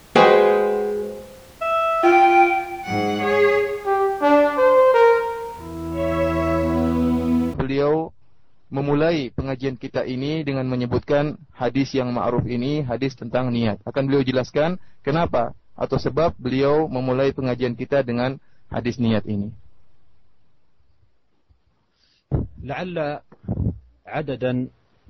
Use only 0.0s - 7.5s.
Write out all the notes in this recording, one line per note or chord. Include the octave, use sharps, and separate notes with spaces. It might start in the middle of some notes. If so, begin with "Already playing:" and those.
G#3 F#4 G#4 B4 C5 G5
E5
F4 G5
G#2 F#5
G#4 C#5
G4
D4
C5
A#4
E2 E4
C#5 E5
B3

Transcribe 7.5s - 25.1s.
beliau memulai pengajian kita ini dengan menyebutkan hadis yang ma'ruf ini, hadis tentang niat. Akan beliau jelaskan kenapa atau sebab beliau memulai pengajian kita dengan hadis niat ini. لعل عددا